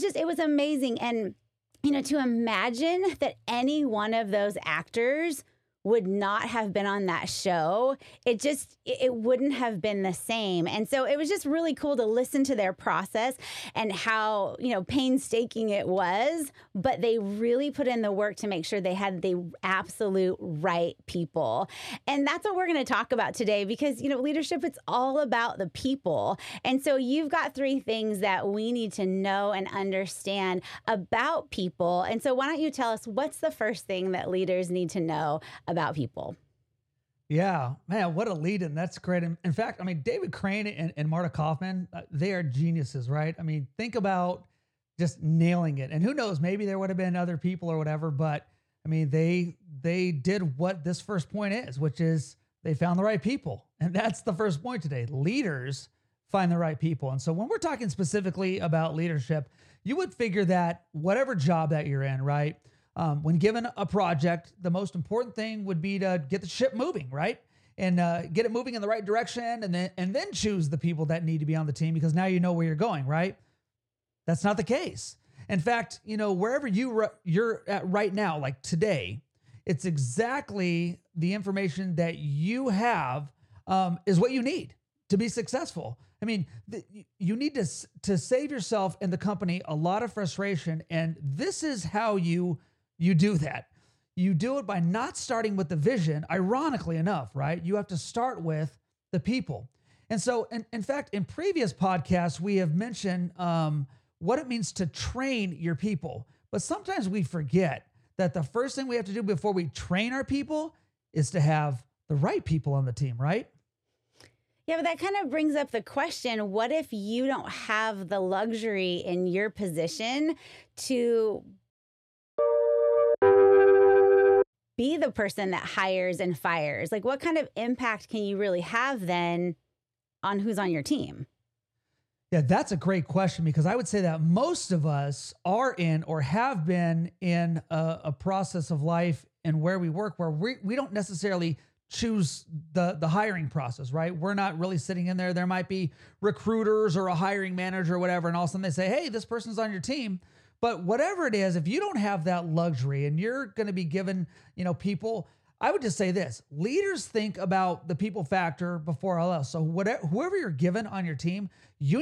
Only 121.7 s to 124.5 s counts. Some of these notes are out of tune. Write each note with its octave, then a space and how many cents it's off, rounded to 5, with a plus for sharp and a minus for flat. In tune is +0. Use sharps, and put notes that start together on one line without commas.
A#4 +0 D5 +0
G4 +5 B4 +0 G5 +0